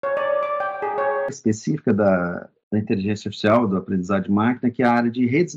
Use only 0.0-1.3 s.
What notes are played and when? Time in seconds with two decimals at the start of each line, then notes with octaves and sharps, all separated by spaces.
0.03 C#5
0.17 D5
0.43 D6
0.60 G5
0.82 G#4
0.98 C#5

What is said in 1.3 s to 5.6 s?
específica da, da inteligência artificial, do aprendizado de máquina, que é a área de redes